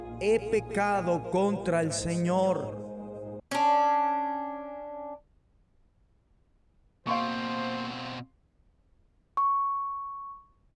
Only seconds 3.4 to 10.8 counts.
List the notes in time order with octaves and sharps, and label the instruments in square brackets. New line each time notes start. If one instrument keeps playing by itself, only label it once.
[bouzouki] C#4 D4
[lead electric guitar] B2 C4 [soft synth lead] A#3 [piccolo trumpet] C5 [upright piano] F5 C6 C#6
[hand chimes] C#6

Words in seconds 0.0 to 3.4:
he pecado contra el Señor.